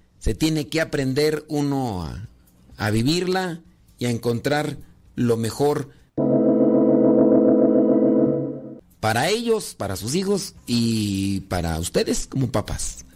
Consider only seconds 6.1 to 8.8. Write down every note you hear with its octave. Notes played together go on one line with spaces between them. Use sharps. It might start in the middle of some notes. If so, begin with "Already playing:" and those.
C#3 A3 B3 C4 D#4 E4